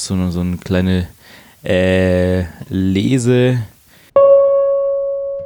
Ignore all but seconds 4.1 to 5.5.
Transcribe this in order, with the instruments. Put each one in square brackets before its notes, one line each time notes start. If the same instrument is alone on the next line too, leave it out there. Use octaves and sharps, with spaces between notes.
[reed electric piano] C#5